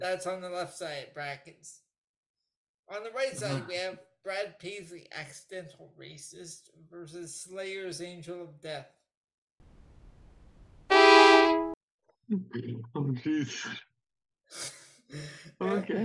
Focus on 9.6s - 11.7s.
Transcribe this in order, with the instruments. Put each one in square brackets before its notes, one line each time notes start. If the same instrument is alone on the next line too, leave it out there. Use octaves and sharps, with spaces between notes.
[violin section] E4 G#4 [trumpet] G4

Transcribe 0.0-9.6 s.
That's on the left side brackets. On the right side, we have Brad Paisley, Accidental Racist, versus Slayer's Angel of Death.